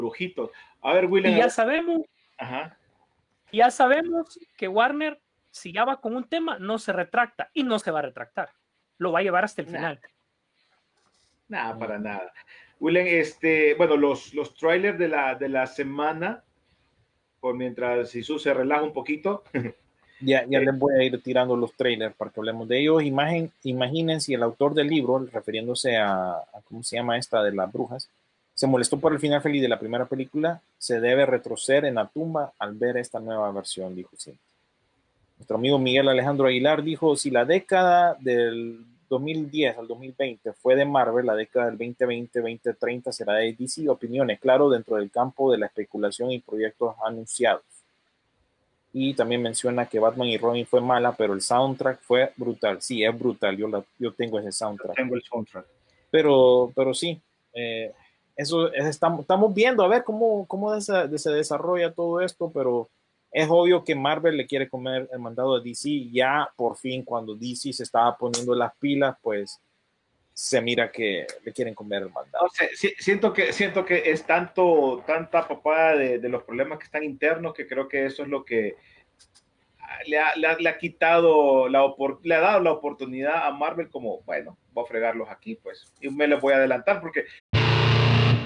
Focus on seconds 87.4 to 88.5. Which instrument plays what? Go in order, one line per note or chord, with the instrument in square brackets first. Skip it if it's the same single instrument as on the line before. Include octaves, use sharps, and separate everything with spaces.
[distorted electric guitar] A#2 D3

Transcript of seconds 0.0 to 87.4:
brujitos. A ver, William. Y ya sabemos, Ajá. Ya sabemos que Warner, si ya va con un tema, no se retracta y no se va a retractar. Lo va a llevar hasta el Nah. final. Nada, para nada. Willen, este, bueno, los, los trailers de la, de la semana, por mientras Jesús se relaja un poquito. Ya, ya Eh. les voy a ir tirando los trailers para que hablemos de ellos. Imagen, imaginen si el autor del libro, refiriéndose a, a ¿cómo se llama esta de las brujas? Se molestó por el final feliz de la primera película, se debe retroceder en la tumba al ver esta nueva versión, dijo sí. Nuestro amigo Miguel Alejandro Aguilar dijo, si la década del 2010 al 2020 fue de Marvel, la década del 2020-2030 será de DC. Opiniones, claro, dentro del campo de la especulación y proyectos anunciados. Y también menciona que Batman y Robin fue mala, pero el soundtrack fue brutal. Sí, es brutal. Yo, la- yo tengo ese soundtrack. Tengo el soundtrack. Pero, pero sí, eh, eso es- estamos, estamos viendo a ver cómo, cómo se, desarrolla todo esto, pero es obvio que Marvel le quiere comer el mandado a DC. Ya por fin, cuando DC se estaba poniendo las pilas, pues se mira que le quieren comer el mandado. No sé, si- siento que siento que es tanto tanta papada de, de los problemas que están internos que creo que eso es lo que le ha, quitado la le ha dado la oportunidad a Marvel como bueno voy a fregarlos aquí pues y me les voy a adelantar porque